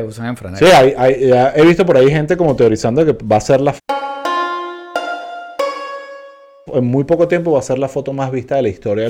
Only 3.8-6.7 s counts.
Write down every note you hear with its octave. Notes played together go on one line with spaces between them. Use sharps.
C#4
F4
F5
C#5